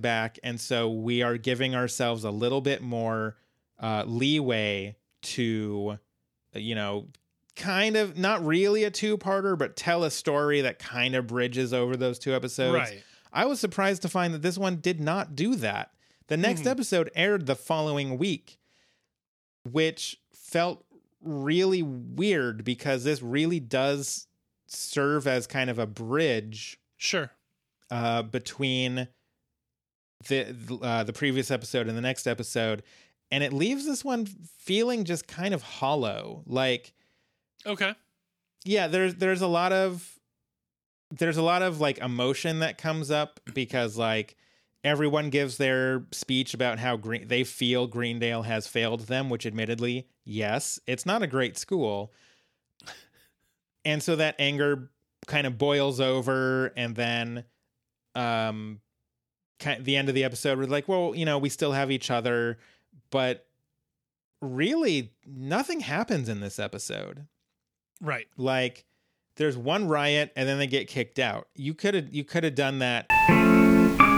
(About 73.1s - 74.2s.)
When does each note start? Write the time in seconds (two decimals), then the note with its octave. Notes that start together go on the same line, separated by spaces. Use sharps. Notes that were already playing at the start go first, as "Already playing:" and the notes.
Already playing: A5
73.29 F3 A3 C#4
74.00 G#3 C#4 D6